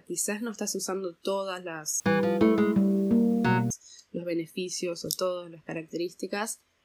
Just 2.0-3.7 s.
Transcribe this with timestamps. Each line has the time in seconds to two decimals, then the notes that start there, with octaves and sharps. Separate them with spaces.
2.06 E3 G3
2.23 F3
2.41 A3 E4
2.58 G#3
2.76 G3
3.11 A#3
3.44 B2 F#3